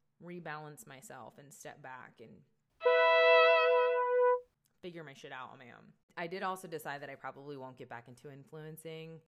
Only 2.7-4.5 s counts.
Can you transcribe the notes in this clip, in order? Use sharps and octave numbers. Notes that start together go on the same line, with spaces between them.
B4 E5